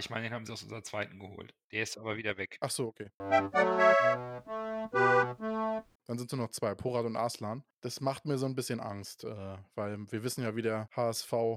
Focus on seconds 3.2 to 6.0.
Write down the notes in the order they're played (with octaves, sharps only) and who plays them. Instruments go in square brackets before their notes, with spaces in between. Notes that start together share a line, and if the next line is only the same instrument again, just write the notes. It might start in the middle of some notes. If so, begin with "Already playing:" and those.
Already playing: [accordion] G2
E5 G5
F#3 A3 D5 F#5
C#5 E5
B2
A3
B2 G4 B4
A3